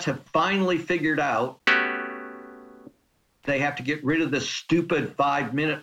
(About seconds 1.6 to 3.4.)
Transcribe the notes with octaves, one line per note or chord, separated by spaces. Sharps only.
A3 B3 C#4 F#4 G4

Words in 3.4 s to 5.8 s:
they have to get rid of this stupid five minute